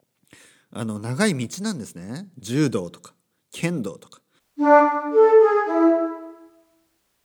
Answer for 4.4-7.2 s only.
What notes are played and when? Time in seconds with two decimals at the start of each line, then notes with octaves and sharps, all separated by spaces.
4.59 D4
5.12 A4
5.40 G#4
5.66 E4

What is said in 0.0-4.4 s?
あの長い道なんですね。柔道とか剣道とか